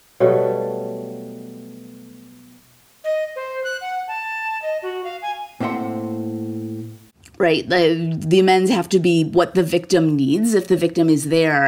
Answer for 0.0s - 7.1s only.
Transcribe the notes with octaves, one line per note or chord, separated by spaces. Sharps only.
B2 F#3 G3 A3
D#5
C5
F#6
F#5
A5
D#5
F#4
F5
G#5
A2 A#3 C4 E5 F#5 C6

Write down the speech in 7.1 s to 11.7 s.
right? The the amends have to be what the victim needs if the victim is there